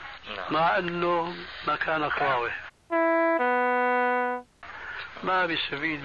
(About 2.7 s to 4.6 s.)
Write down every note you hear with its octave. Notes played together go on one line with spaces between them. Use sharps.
E4
B3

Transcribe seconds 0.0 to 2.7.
نعم. مع إنه ما كان